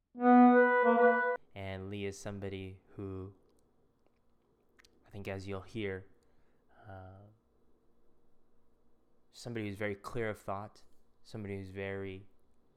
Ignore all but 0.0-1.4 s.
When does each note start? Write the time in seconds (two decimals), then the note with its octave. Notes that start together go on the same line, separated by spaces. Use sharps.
0.18 B3
0.53 B4
0.85 A#3
0.98 B4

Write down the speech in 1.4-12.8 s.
And Lee is somebody who I think, as you'll hear, uh, somebody who's very clear of thought, somebody who's very